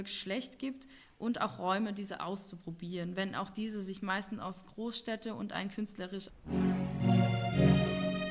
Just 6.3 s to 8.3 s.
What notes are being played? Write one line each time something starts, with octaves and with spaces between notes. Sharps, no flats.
D#2 C#3 F#3
A#2 F#3 F5
D#2 C#3 F#3 D#5